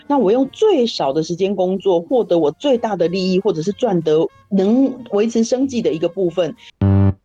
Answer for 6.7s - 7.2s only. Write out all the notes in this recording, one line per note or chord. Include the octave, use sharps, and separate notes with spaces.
G2